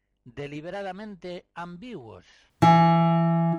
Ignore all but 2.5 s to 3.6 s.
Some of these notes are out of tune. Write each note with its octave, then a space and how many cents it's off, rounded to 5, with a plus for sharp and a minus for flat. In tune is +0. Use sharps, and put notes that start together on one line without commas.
E3 +20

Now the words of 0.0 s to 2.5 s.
deliberadamente ambiguos,